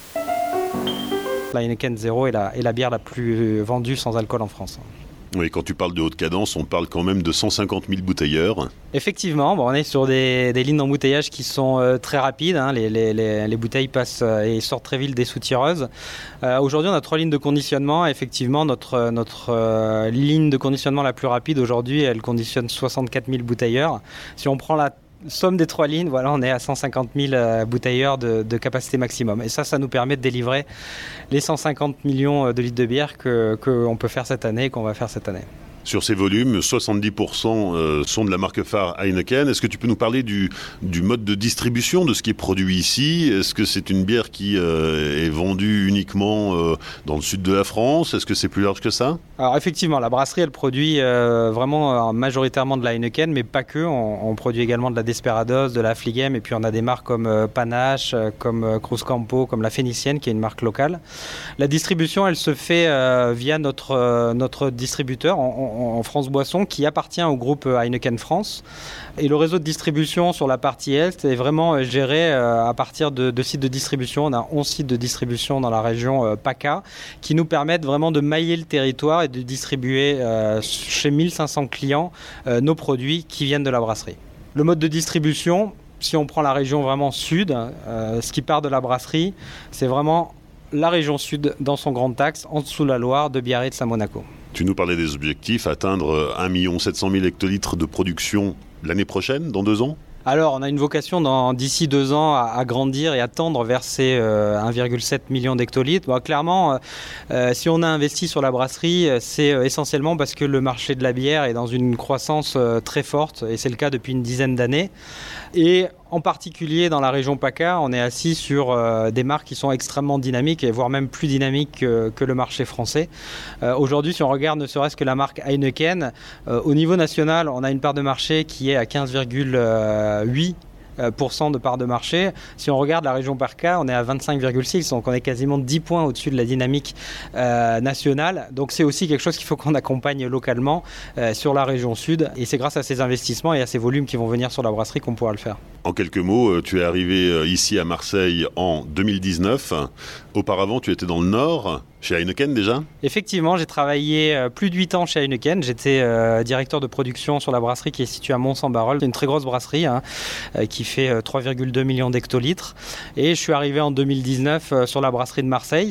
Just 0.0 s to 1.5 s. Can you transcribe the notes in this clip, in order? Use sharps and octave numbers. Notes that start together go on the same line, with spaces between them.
E5
F5
F#4
G1
G7
G4
C5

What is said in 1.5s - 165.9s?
La Heineken Zero est la, est la bière la plus vendue sans alcool en France. Oui, quand tu parles de haute cadence, on parle quand même de 150 000 bouteilleurs. Effectivement, bon, on est sur des, lignes d'embouteillage qui sont euh, très rapides. Hein. Les, les, les, bouteilles passent euh, et sortent très vite des soutireuses. Euh, aujourd'hui, on a trois lignes de conditionnement. Effectivement, notre, notre ligne de conditionnement la plus rapide aujourd'hui, elle conditionne 64 000 bouteilleurs. Si on prend la somme des trois lignes, voilà, on est à 150 000 euh, bouteilleurs de, capacité maximum. Et ça, ça nous permet de délivrer les 150 millions euh, de litres de bière qu'on peut faire cette année et qu'on va faire cette année. Sur ces volumes, 70% euh, sont de la marque phare Heineken. Est-ce que tu peux nous parler du, mode de distribution de ce qui est produit ici? Est-ce que c'est une bière qui est vendue uniquement dans le sud de la France? Est-ce que c'est plus large que ça? Alors effectivement, la brasserie, elle produit euh, vraiment euh, majoritairement de la Heineken, mais pas que. On, produit également de la Desperados, de la Fligem, et puis on a des marques comme euh, Panache, comme Cruz Campo, comme la Phénicienne, qui est une marque locale. La distribution, elle se fait via notre distributeur en, France Boisson, qui appartient au groupe Heineken France. Et le réseau de distribution sur la partie Est est vraiment géré à partir de, sites de distribution. On a 11 sites de distribution dans la région PACA, qui nous permettent vraiment de mailler le territoire de distribuer euh, chez 1500 clients euh, nos produits qui viennent de la brasserie. Le mode de distribution, si on prend la région vraiment sud, euh, ce qui part de la brasserie, c'est vraiment la région sud dans son grand axe, en dessous de la Loire, de Biarritz à Monaco. Tu nous parlais des objectifs, atteindre 1 700 000 hectolitres de production l'année prochaine, dans deux ans? Alors, on a une vocation d'ici deux ans à, grandir et à tendre vers ces 1,7 euh, million d'hectolitres. clairement, euh, euh, si on a investi sur la brasserie, c'est essentiellement parce que le marché de la bière est dans une croissance très forte, et c'est le cas depuis une dizaine d'années. Et en particulier dans la région PACA, on est assis sur euh, des marques qui sont extrêmement dynamiques voire même plus dynamiques que, le marché français. Euh, aujourd'hui, si on regarde ne serait-ce que la marque Heineken, euh, au niveau national, on a une part de marché qui est à 15,8 euh, de part de marché. Si on regarde la région par cas, on est à 25,6, donc on est quasiment 10 points au-dessus de la dynamique euh, nationale. Donc c'est aussi quelque chose qu'il faut qu'on accompagne localement euh, sur la région sud. Et c'est grâce à ces investissements et à ces volumes qui vont venir sur la brasserie qu'on pourra le faire. En quelques mots, tu es arrivé ici à Marseille en 2019. Auparavant, tu étais dans le Nord. Chez Heineken déjà Effectivement, j'ai travaillé euh, plus de 8 ans chez Heineken. J'étais euh, directeur de production sur la brasserie qui est située à Mont-Saint-Barol. C'est une très grosse brasserie hein, euh, qui fait 3,2 millions d'hectolitres. Et je suis arrivé en 2019 sur la brasserie de Marseille.